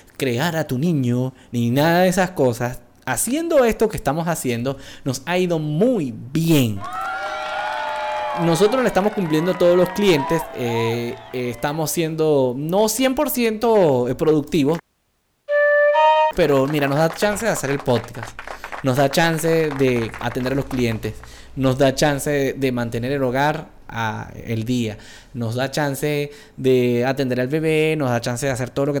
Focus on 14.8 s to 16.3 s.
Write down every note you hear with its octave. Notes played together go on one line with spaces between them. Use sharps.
D5
D#5 A#5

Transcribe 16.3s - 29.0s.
pero mira, nos da chance de hacer el podcast, nos da chance de atender a los clientes nos da chance de mantener el hogar a el día, nos da chance de atender al bebé, nos da chance de hacer todo lo que